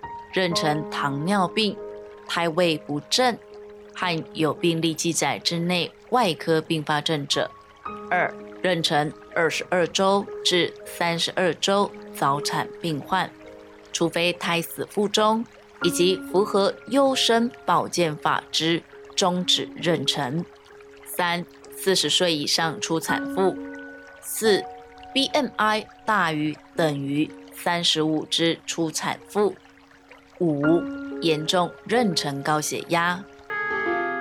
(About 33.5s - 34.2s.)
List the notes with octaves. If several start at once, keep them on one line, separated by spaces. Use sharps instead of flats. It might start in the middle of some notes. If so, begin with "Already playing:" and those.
Already playing: G#4 A4
G4 A4
F4 G4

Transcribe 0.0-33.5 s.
妊娠糖尿病、胎位不正和有病历记载之内外科并发症者；二、妊娠二十二周至三十二周早产病患，除非胎死腹中，以及符合优生保健法之终止妊娠；三、四十岁以上初产妇；四。BMI 大于等于三十五之初产妇，五严重妊娠高血压，